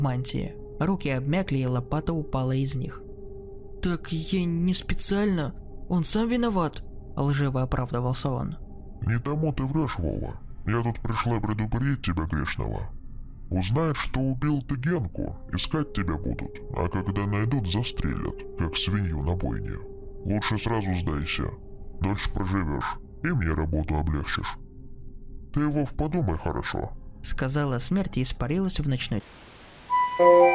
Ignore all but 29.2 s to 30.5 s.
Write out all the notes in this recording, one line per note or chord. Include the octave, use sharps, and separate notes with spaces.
B5
F3
G5